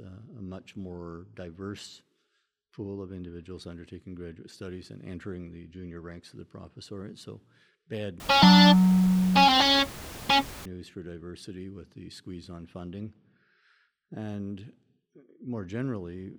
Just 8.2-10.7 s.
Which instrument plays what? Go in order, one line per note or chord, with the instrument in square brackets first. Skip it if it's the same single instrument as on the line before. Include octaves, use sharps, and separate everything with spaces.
[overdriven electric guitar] C#4
[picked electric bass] F#3 [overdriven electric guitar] D4
[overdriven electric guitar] C#4
C4
C#4
C#4